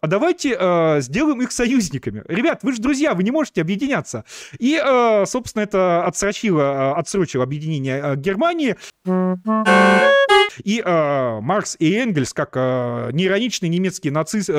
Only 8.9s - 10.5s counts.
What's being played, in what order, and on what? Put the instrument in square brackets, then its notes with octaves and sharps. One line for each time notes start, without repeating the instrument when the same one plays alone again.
[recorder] F#3
A3
[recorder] G3 [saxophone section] A3 F#4 C5
[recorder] C#5
[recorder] G4 [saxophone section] G#4